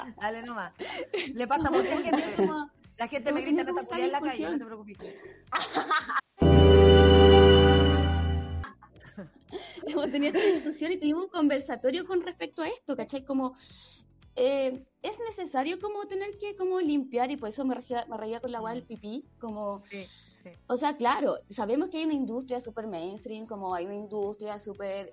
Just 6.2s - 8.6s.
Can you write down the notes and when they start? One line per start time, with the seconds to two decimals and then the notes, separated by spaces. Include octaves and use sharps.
6.42 E2 G2 C#3 G4 F#6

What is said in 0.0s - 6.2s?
Dale nomás. Le pasa a mucha gente. Como... La gente me grita en la calle, no te preocupes.